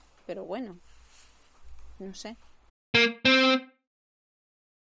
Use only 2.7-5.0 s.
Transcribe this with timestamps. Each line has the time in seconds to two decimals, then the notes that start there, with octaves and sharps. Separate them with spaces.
2.95 A#3
3.25 C4